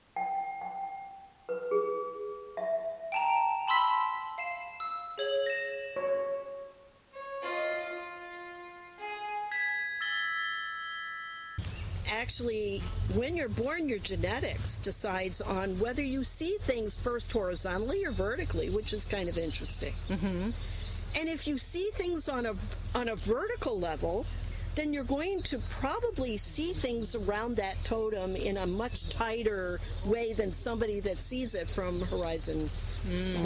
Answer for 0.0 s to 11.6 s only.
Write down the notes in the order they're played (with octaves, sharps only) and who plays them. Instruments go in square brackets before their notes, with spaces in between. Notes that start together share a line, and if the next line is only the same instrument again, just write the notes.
[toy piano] G5
G5
B4
G#4
E5
[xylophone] G5 A5 A#5
A5 B5 C6 E6 B6
F5 C7 E7
E6
G#4 C#5 F#7
A#6 E7
[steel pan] C#5
[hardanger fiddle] C#5
F4 D#5
F4
G#4
[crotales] G#6 B6
E6 A6 G7